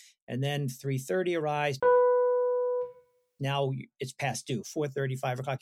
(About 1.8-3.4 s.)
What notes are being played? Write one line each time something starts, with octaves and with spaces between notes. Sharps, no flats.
B4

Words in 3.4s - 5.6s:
Now it's past due, 430, 5 o'clock.